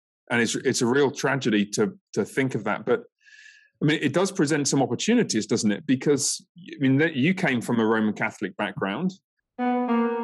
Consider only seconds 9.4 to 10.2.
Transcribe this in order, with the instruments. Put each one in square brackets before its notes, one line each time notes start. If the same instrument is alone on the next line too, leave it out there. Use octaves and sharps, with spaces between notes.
[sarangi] B3
A#3